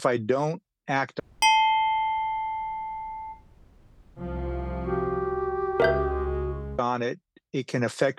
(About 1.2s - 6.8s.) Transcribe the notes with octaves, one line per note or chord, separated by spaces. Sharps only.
A5 C7 G7
C2 C3 F3
F#4 G4
C#2 G#3 A#4 E5 G6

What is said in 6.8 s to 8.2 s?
on it, it can affect